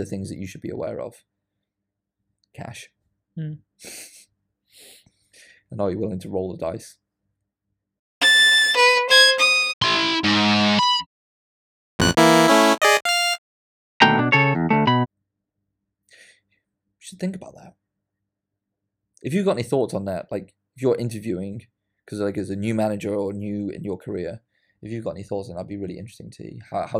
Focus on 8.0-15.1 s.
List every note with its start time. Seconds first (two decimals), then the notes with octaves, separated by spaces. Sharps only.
8.21 A6
8.76 B4
9.09 C5 G#6
9.39 D#6
9.82 E4 C6
10.24 G#2
10.79 B5
11.99 A1 F2 F#6
12.17 E3 A#3 E4
12.47 A3 C#4 E4
12.82 G#4 D5 D#5
13.05 F5 F6
14.02 D#2 B2 D3 A3 G5 A#5
14.19 B2 D4
14.32 C#3 A4 C#5
14.55 E2
14.70 D2 A3
14.87 B2 B5